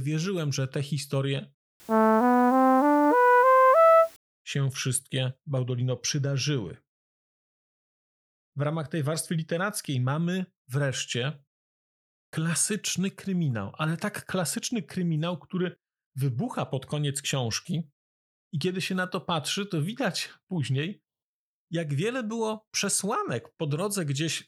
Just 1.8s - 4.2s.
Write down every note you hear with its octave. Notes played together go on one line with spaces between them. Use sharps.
A3
B3
C4
D4
B4
C5
E5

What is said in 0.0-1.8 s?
wierzyłem, że te historie